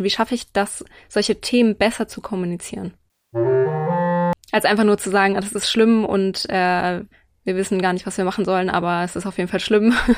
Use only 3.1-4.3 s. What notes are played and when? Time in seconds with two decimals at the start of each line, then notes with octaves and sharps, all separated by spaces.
3.35 A#2
3.44 C3
3.65 D#3
3.87 F3